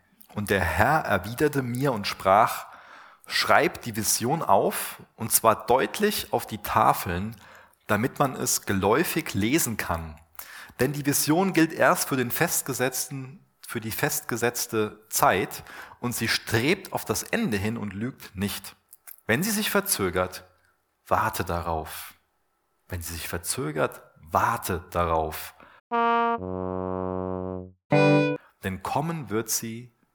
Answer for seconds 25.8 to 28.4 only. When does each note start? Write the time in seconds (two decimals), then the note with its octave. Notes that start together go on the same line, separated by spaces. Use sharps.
25.92 A#3
26.39 F#2
27.92 D3 G3 B4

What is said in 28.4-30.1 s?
Denn kommen wird sie,